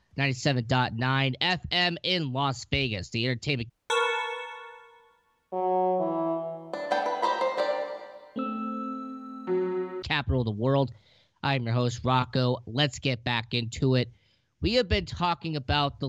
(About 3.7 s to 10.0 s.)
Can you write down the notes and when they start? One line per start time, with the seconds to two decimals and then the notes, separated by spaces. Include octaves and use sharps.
3.90 A#4 B4 A5 C#6
5.53 F#3
6.00 E3
6.73 D4
6.91 A3 B3 D4 G5
7.06 B4
7.22 G4 C5 A#5 B5
7.41 C5
7.57 D4 G4 A#4 D5
8.36 A3 C4 E6
9.47 F#3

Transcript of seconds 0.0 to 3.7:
97.9 FM in Las Vegas, the entertainment